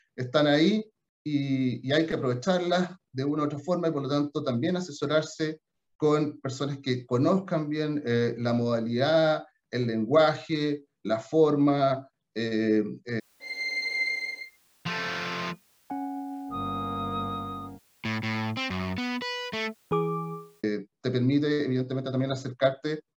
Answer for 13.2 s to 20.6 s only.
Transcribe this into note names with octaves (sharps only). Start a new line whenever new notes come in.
C7
F3 A3
C#4 F#5 G#5
G1 A#3 D#6
A2
A2
C4
F#2
B3
B4
A3
E3 G#4 D6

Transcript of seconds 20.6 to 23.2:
te permite evidentemente también acercarte